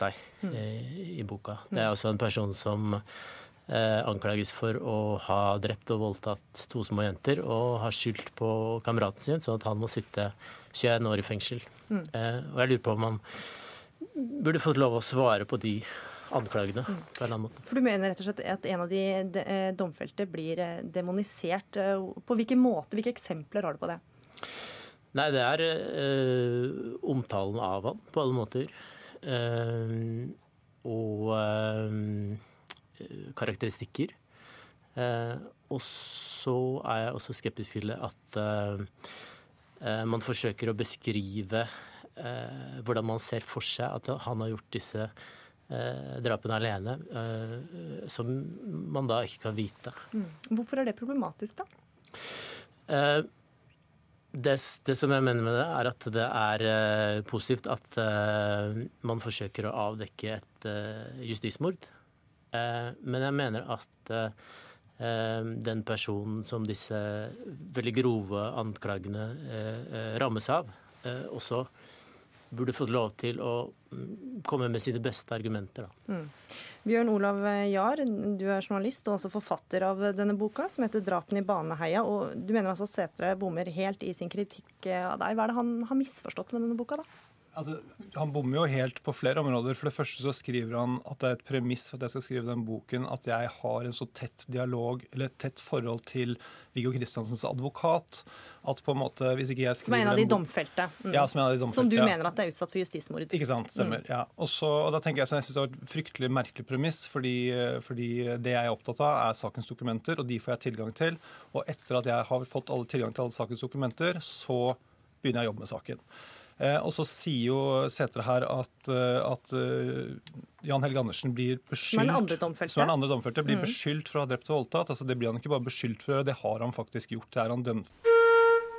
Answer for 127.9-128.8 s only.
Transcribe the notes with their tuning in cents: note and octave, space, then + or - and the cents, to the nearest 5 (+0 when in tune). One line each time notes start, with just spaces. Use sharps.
A#4 -20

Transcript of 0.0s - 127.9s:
seg mm. Eh, i boka. Det er også en person som eh, anklages for å ha drept og voldtatt to små jenter og har skyldt på kameraten sin, sånn at han må sitte 21 år i fengsel. Mm. Eh, og jeg lurer på om han burde fått lov å svare på de anklagene på en eller annen måte. For du mener rett og slett at en av de, de eh, domfelte blir eh, demonisert. På hvilken måte, hvilke eksempler har du på det? Nei, det er øh, omtalen av han på alle måter. Uh, og uh, karakteristikker. Uh, og så er jeg også skeptisk til at man forsøker å beskrive hvordan man ser for seg at han har gjort disse drapene alene, som man da ikke kan vite. Mm. Hvorfor er det problematisk, da? Det, det, som jeg mener med det, er at det er uh, positivt at uh, man forsøker å avdekke et uh, justismord. men jeg mener at den personen som disse veldig grove anklagene rammes av, også burde fått lov til å mm, komme med sine beste argumenter. Mm. Bjørn Olav Jahr, du er journalist og også forfatter av denne boka, som heter 'Drapene i Baneheia'. og Du mener altså at Sætre bommer helt i sin kritikk av deg. Hva er det han har misforstått med denne boka, da? Altså, han bommer jo helt på flere områder. For det første så skriver han at det er et premiss for at jeg skal skrive den boken at jeg har en så tett dialog, eller et tett forhold til Viggo Kristiansens advokat. At på en måte, hvis ikke jeg skriver Som er en av de domfelte? Mm. Ja, som en av de domfelte. Som du ja. mener at det er utsatt for justismord? Ikke sant. Stemmer. Mm. ja. Og, så, og da tenker Jeg så jeg synes det var et fryktelig merkelig premiss, fordi, fordi, det jeg er opptatt av, er sakens dokumenter, og de får jeg tilgang til. Og etter at jeg har fått alle tilgang til alle sakens dokumenter, så begynner jeg å jobbe med saken. Eh, og så sier jo Sætre her at, eh, at eh, Jan Helge Andersen blir beskyldt Som er den andre domfelte. Som den andre domfelte, blir mm. beskyldt for å ha drept og voldtatt. Altså, det blir han ikke bare beskyldt for, det har han faktisk gjort. Det er han dømt